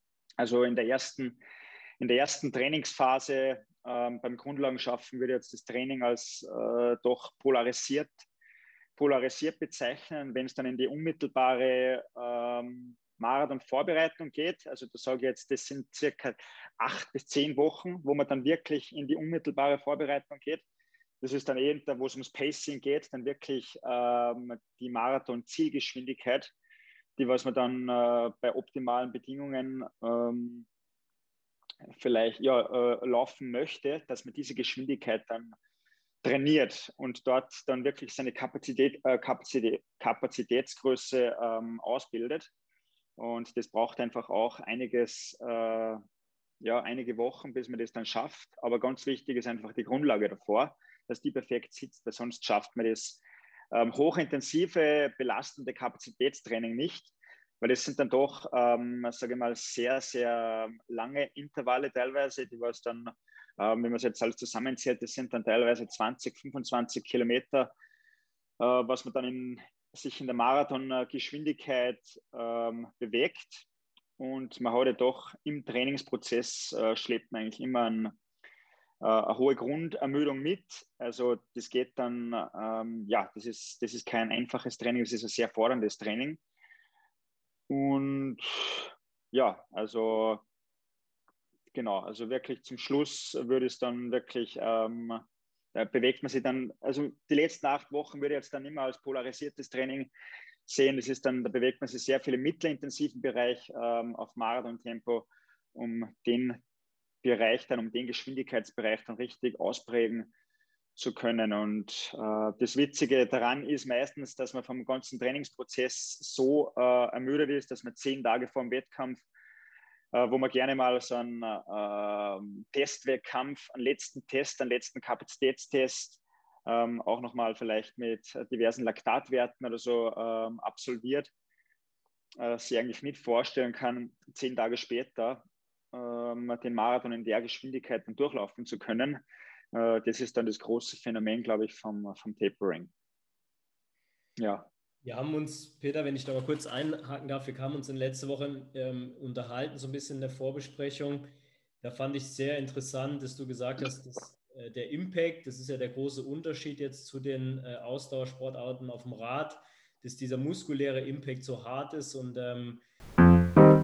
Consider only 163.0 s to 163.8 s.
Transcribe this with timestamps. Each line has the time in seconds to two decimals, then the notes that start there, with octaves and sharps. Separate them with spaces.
163.18 F2
163.56 D#3 G3 C4 D#4